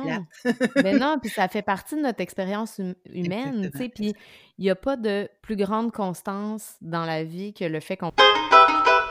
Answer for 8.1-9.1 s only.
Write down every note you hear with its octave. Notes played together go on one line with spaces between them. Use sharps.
G#4 C5 D#5
D#4
G4 B4 E5
D#4
G4 B4 E5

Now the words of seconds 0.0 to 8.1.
plate. Ben non, puis ça fait partie de notre expérience hum- humaine, tu sais, puis il n'y a pas de plus grande constance dans la vie que le fait qu'on